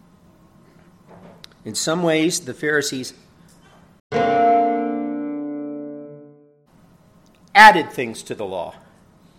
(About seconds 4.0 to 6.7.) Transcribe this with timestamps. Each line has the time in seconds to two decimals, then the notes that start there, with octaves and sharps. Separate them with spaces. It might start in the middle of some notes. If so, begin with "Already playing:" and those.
4.12 D3 A#3 C4